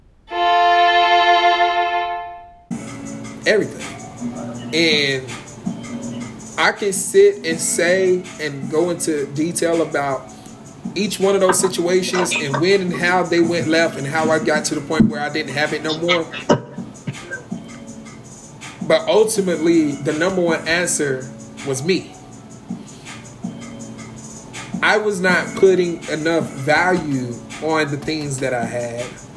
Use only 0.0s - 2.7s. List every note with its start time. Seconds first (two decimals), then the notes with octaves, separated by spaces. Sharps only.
0.32 F4 A4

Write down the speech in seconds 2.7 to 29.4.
everything. And I can sit and say and go into detail about each one of those situations and when and how they went left and how I got to the point where I didn't have it no more. But ultimately, the number one answer was me. I was not putting enough value on the things that I had.